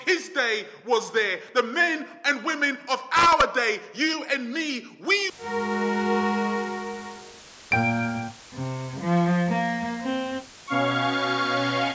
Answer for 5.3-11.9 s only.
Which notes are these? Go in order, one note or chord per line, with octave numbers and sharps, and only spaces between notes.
G#3 F#4 A#4
A#2 A#3 G5 D7
C3
F3
A#3
C4
B2 C#4 F5 C#6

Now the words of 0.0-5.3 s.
his day was there. The men and women of our day, you and me, we